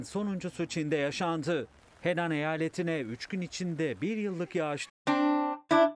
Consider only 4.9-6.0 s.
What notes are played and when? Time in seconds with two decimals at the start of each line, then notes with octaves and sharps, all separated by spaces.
5.07 C4 D4
5.71 D4 E4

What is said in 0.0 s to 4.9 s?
sonuncusu Çin'de yaşandı. Henan eyaletine 3 gün içinde bir yıllık yağış